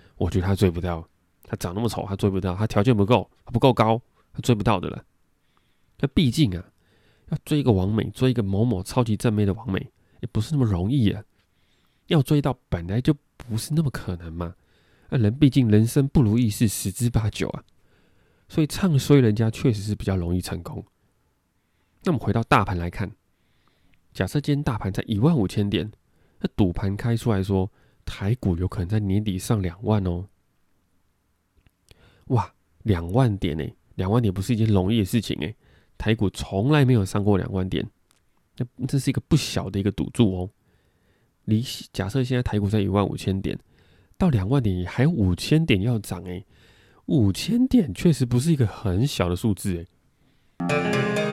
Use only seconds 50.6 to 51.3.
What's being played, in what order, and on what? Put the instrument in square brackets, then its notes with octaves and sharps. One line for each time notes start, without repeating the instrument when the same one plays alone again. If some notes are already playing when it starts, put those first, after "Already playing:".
Already playing: [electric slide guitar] F2
[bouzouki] D3
[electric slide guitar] G#3
[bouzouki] C3
D#3